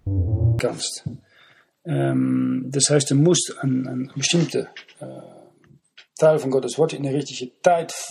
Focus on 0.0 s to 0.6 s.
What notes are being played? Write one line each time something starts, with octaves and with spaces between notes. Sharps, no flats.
G2
F2
A2
A#2